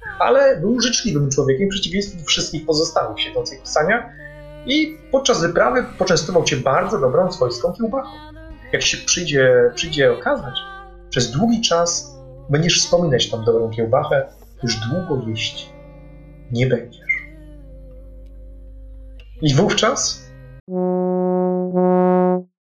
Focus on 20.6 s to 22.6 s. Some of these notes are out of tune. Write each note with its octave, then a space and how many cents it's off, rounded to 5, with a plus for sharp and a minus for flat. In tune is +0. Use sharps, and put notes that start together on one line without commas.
F#3 -30
F#3 -30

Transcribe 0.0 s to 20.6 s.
ale był życzliwym człowiekiem w przeciwieństwie do wszystkich pozostałych siedzących w saniach i podczas wyprawy poczęstował cię bardzo dobrą swojską kiełbachą. Jak się przyjdzie, przyjdzie okazać, przez długi czas będziesz wspominać tą dobrą kiełbachę, już długo jeść nie będziesz. I wówczas,